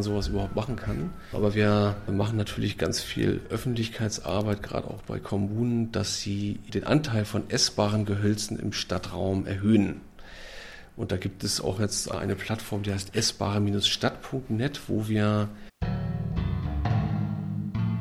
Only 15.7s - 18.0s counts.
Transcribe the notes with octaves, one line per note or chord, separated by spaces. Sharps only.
D1 E3 F#3
C2 F#2 B2 D3
C#2 G2
G#2 D#3 G3 G#3
A2 F3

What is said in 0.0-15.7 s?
sowas überhaupt machen kann. Aber wir machen natürlich ganz viel Öffentlichkeitsarbeit, gerade auch bei Kommunen, dass sie den Anteil von essbaren Gehölzen im Stadtraum erhöhen. Und da gibt es auch jetzt eine Plattform, die heißt essbare-stadt.net, wo wir